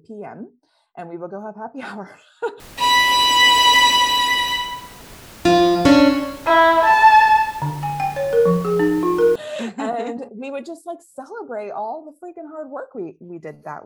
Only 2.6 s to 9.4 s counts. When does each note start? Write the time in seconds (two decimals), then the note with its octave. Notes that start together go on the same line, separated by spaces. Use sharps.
2.79 B5 B6
5.45 F3 F4
5.85 C#4 D4
6.46 E4
6.85 A5
7.62 D3
7.83 G#5
8.00 G5
8.16 C#5
8.33 A#4
8.46 F3
8.65 G#4
8.79 D#4
9.03 F4
9.18 A#4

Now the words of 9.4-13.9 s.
and we would just like celebrate all the freaking hard work we, we did that